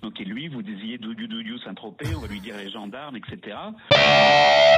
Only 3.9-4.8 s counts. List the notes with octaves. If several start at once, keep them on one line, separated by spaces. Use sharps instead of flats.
D5 E5